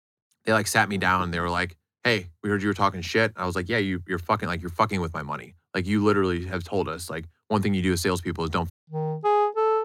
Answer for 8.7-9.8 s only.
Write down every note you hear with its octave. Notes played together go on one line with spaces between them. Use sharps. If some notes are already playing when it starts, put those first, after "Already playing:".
D#3
G#4
A4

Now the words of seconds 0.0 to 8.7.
they like sat me down and they were like, Hey, we heard you were talking shit. I was like, Yeah, you you're fucking like you're fucking with my money. Like you literally have told us like one thing you do as salespeople is don't